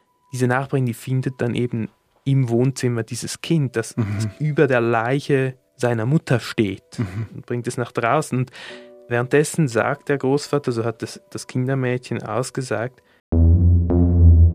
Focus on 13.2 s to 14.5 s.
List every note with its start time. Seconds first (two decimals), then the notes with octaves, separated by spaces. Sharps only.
13.32 E2
13.53 F#2
13.61 F2
13.90 F2
14.19 E2